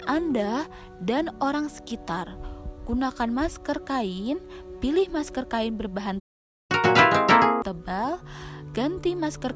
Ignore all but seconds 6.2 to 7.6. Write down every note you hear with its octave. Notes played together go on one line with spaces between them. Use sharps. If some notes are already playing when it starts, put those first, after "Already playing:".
F#4 A#4
A#2 F#3 F#4
E4 F4 G4 B4 F5
G#3 C4
A#3 C4 E4 A4 A#4
G#4